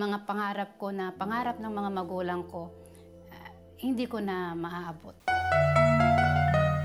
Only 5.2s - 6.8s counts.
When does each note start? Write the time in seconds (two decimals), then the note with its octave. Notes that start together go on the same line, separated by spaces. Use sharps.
5.28 F2 F#5
5.52 D3 E5
5.76 A#3 E5
6.00 F2 F5
6.18 F#5
6.24 D3
6.36 F5
6.48 F#3
6.54 D#5